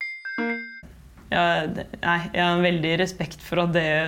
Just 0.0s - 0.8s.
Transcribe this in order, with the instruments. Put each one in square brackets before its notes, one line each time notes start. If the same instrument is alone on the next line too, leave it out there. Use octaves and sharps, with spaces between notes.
[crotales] C7
G6
[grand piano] A#3
[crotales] C7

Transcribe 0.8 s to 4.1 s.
ja, nei, jeg har en veldig respekt for at det